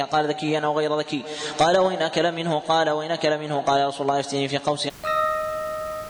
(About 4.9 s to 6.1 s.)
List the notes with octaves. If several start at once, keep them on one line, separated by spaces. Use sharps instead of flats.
D#5 D#6 E6 A#6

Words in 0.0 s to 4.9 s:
قال ذكيا أو غير ذكي. قال وإن أكل منه قال وإن أكل منه قال يا رسول الله أفتني في قوسي